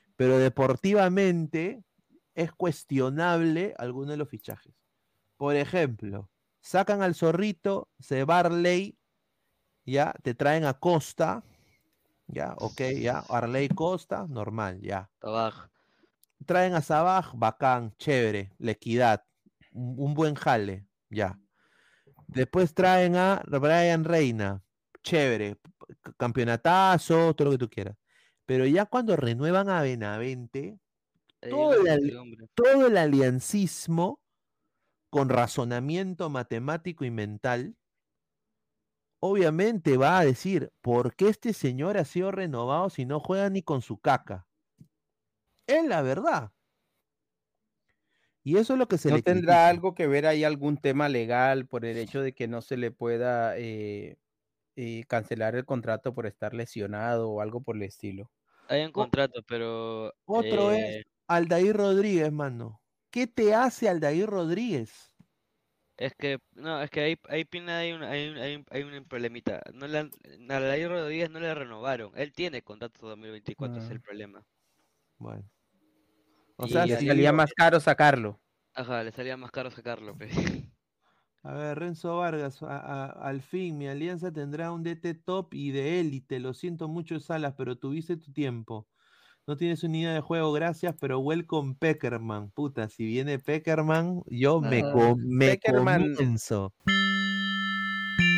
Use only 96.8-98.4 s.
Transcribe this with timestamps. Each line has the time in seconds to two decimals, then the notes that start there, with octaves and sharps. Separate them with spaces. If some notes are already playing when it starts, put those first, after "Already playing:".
96.87 G3 E6 A6 C7 G7
98.19 F3 A6 D7 F7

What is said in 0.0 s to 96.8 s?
pero deportivamente es cuestionable alguno de los fichajes. Por ejemplo, sacan al zorrito, se Barley, ya, te traen a Costa, ya, ok, ya, Arley Costa, normal, ya. Abajo. Traen a Sabaj, bacán, chévere, la equidad, un, buen jale, ya. Después traen a Brian Reina, chévere, campeonatazo, todo lo que tú quieras. Pero ya cuando renuevan a Benavente, todo el, todo el aliancismo con razonamiento matemático y mental, obviamente va a decir, ¿por qué este señor ha sido renovado si no juega ni con su caca? Es la verdad. Y eso es lo que se ¿No le tendrá critica. algo que ver ahí algún tema legal por el hecho de que no se le pueda eh, eh, cancelar el contrato por estar lesionado o algo por el estilo? Hay un contrato, pero. Otro eh, es Aldair Rodríguez, mano. ¿Qué te hace Aldair Rodríguez? Es que, no, es que ahí, ahí Pina hay un, hay un, hay un, hay un problemita. No le han, a Alain Rodríguez no le renovaron. Él tiene contrato 2024, es Ah. el problema. Bueno. O Y sea, Le salía más caro sacarlo. Ajá, le salía más caro sacarlo, pe. A ver, Renzo Vargas, a- a- al fin, mi alianza tendrá un DT top y de élite. Lo siento mucho, Salas, pero tuviste tu tiempo. No tienes unidad de juego, gracias, pero welcome Peckerman. Puta, si viene Peckerman, yo me, Ah, co- me Peckerman- comienzo.